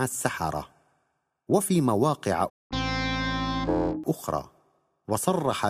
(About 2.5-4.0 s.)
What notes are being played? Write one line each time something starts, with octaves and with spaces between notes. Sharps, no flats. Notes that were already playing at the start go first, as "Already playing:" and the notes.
A1 C4
F2 D#4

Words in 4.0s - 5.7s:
أخرى وصرح